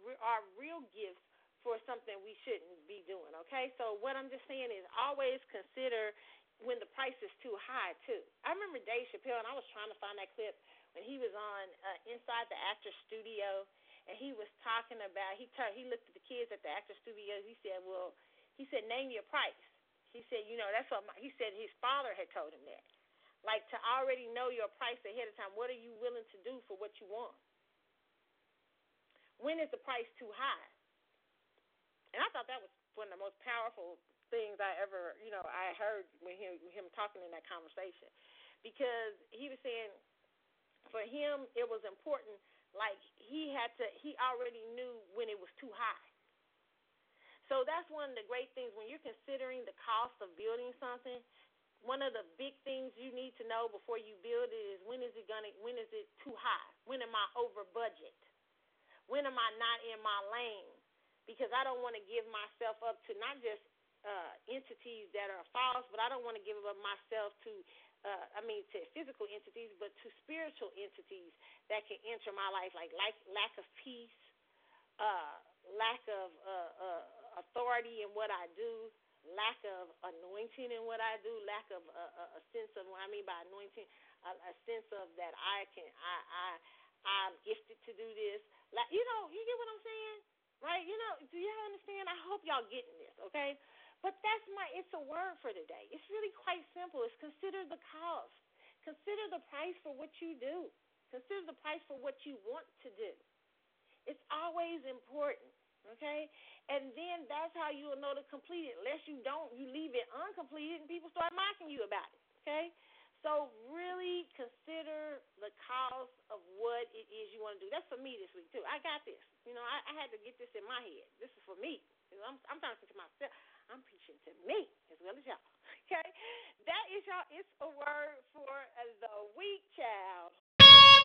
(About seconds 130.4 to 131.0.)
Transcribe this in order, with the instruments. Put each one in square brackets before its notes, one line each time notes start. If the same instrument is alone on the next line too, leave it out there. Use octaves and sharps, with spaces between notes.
[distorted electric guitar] C#5